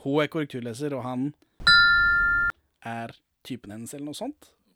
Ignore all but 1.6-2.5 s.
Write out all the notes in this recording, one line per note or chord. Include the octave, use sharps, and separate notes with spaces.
F6 A6